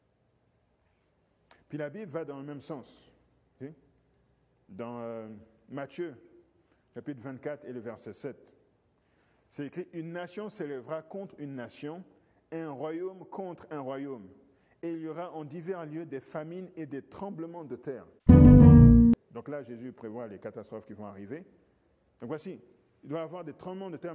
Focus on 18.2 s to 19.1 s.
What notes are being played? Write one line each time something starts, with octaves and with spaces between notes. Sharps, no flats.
F2 D3 B3
G1 B3
F2 D3 A#3
A#1